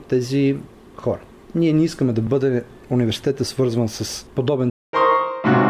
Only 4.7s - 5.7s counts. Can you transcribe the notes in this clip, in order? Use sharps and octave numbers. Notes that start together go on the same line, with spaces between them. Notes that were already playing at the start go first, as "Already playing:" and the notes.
A#4 C5 A#5 C6 C#6 D#6
C#2 G#2 C3 F#4 F#6